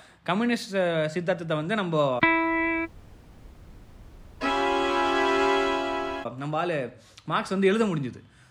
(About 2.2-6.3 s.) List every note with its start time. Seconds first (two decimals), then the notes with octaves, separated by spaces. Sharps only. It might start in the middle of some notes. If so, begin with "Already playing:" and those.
2.23 E4
4.42 C#4 F4 G4 E5 G#5 B5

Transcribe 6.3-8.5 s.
நம்ம ஆள் மார்க்ஸ் வந்து எழுத முடிஞ்சுது.